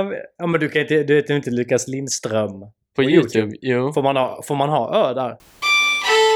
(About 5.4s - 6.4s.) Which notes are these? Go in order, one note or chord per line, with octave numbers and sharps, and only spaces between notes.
D6
A4 B5